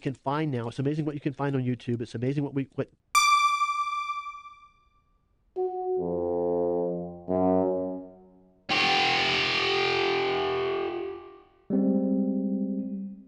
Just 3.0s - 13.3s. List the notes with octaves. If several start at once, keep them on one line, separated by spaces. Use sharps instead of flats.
D6
F#4
F2
F#2
F4 G4
G3 G#3 C4